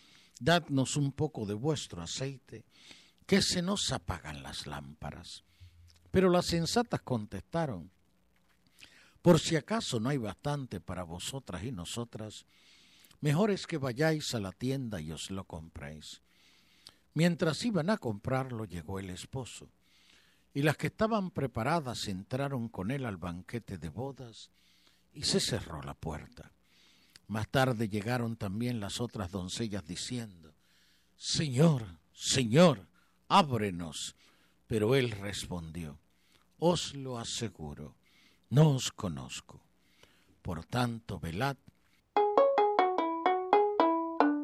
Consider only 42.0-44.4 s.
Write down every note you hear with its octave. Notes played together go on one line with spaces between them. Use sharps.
G#4
C#5
G#4
F#4
E4
F#4
G#4
E4
D4